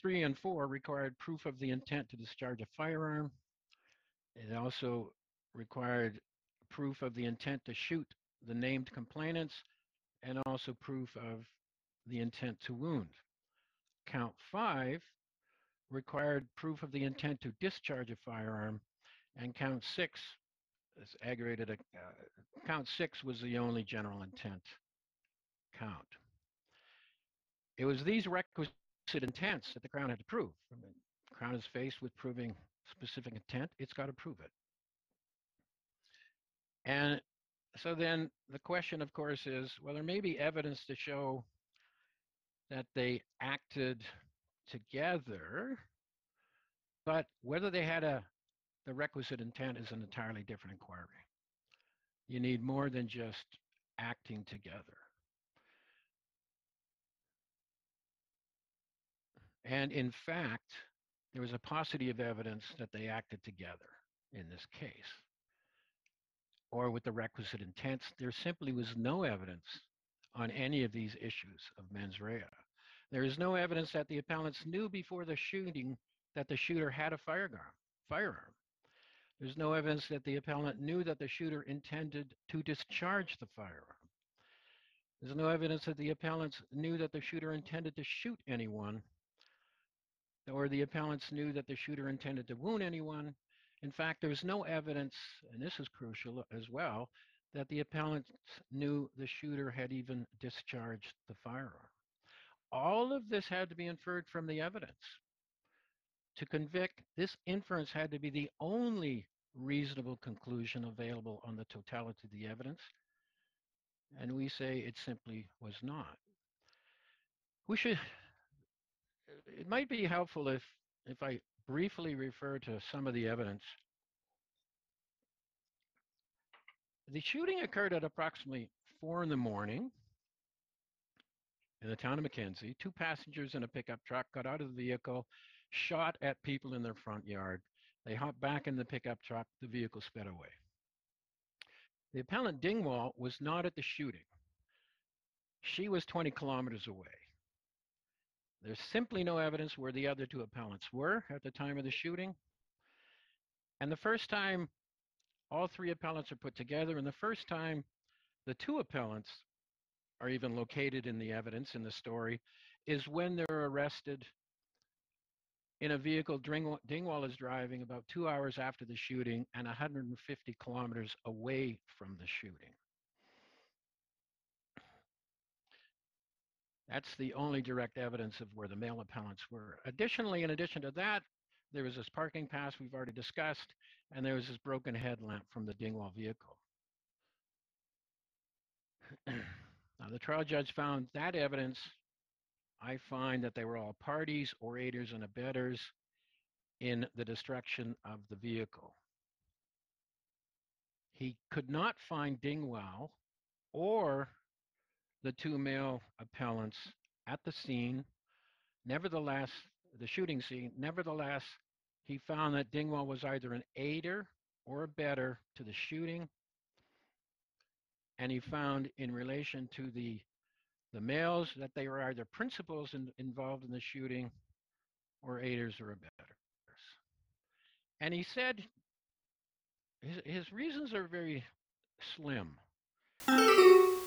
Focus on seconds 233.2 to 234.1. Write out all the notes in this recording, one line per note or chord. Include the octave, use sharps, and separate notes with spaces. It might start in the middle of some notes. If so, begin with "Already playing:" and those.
C4
A4
G4
F#4